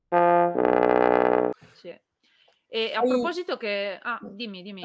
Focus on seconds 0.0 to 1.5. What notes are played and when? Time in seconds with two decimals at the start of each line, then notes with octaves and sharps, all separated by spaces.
0.12 F3
0.56 B1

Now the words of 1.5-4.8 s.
sì. E a proposito che... Ah, dimmi, dimmi.